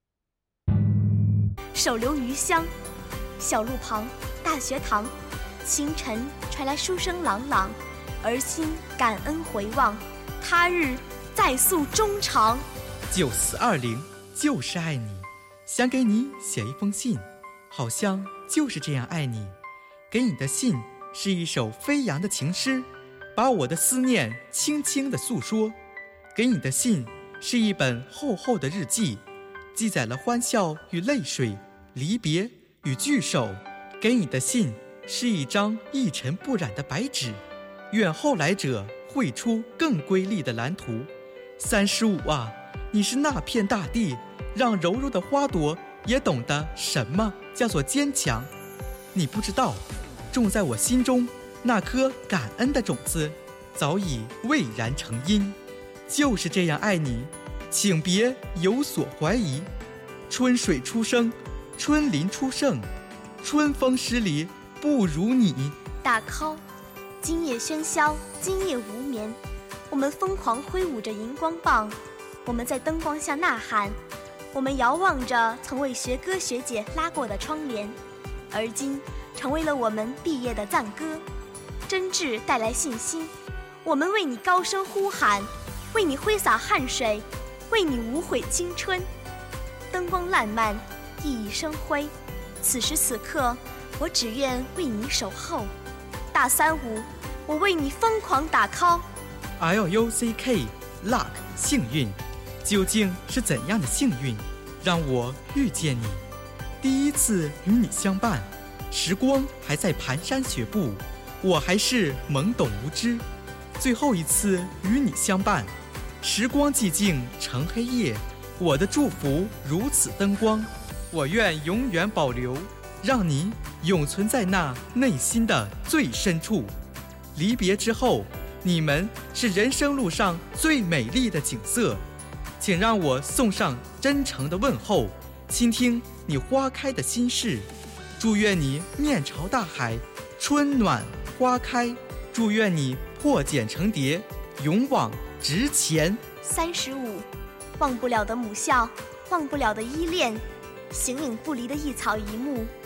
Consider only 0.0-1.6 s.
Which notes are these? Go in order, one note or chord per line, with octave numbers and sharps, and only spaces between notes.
E2 G#2 D3 G3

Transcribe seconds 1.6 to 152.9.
手留余香。小路旁，大学堂，清晨传来书声朗朗，儿心感恩回望，他日再诉衷肠。九四二零就是爱你，想给你写一封信，好像就是这样爱你。给你的信是一首飞扬的情诗，把我的思念轻轻地诉说。给你的信是一本厚厚的日记，记载了欢笑与泪水，离别与聚首。给你的信是一张一尘不染的白纸，愿后来者绘出更瑰丽的蓝图。三十五啊！你是那片大地，让柔弱的花朵也懂得什么叫做坚强。你不知道，种在我心中那颗感恩的种子，早已蔚然成荫。就是这样爱你，请别有所怀疑。春水初生，春林初盛，春风十里不如你。大考今夜喧嚣，今夜无眠，我们疯狂挥舞着荧光棒。我们在灯光下呐喊，我们遥望着曾为学哥学姐拉过的窗帘，而今成为了我们毕业的赞歌。真挚带来信心，我们为你高声呼喊，为你挥洒汗水，为你无悔青春。灯光烂漫，熠熠生辉，此时此刻，我只愿为你守候。大三五，我为你疯狂打 call。L U C K luck 幸运。究竟是怎样的幸运，让我遇见你？第一次与你相伴，时光还在蹒跚学步，我还是懵懂无知。最后一次与你相伴，时光寂静成黑夜，我的祝福如此灯光，我愿永远保留，让你永存在那内心的最深处。离别之后，你们是人生路上最美丽的景色。请让我送上真诚的问候，倾听你花开的心事，祝愿你面朝大海，春暖花开，祝愿你破茧成蝶，勇往值钱。三十五，忘不了的母校，忘不了的依恋，形影不离的一草一木，